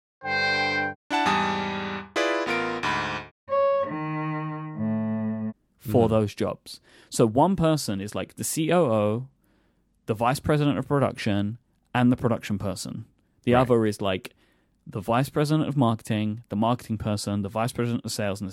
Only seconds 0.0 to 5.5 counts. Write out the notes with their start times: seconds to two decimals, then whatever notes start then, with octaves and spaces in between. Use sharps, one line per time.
0.24 G2 D3 C5 G5
1.10 D4 E4 F#5 A5
1.25 E2 G#2 G3 G#5 A5 D#6
2.16 E4 F4 G#4 B4 D5
2.46 A1 B3 F4 A#4 D7
2.83 D2 G#2 B5
3.49 C#5
3.88 D#3
4.76 A2